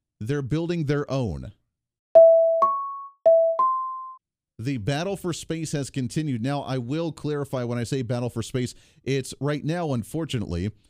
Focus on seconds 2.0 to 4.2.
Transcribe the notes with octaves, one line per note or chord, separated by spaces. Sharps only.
E5
C#6
E5
C6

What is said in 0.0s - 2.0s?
They're building their own